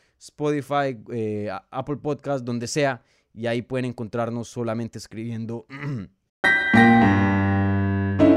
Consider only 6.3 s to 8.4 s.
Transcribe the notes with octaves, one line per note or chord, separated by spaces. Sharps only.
G6 A#6 B6
A#2 G5 A#6
G2
D3 C#4 D#4 E4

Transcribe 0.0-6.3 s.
Spotify, eh, Apple Podcast, donde sea y ahí pueden encontrarnos solamente escribiendo